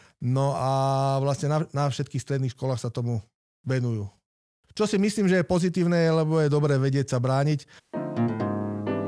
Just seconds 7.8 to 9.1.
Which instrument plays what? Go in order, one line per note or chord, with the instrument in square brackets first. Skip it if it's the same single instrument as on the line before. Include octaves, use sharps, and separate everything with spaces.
[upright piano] D3 F3 A3 C4 D#4
[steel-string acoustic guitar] A#2
A2
[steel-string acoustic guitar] G#2 [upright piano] C#3 F#3 A#3 D#4
[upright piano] C3 E3 G3 B3 D4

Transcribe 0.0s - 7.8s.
no a vlastne na, na všetkých stredných školách sa tomu venujú. Čo si myslím, že je pozitívne, lebo je dobré vedieť sa brániť,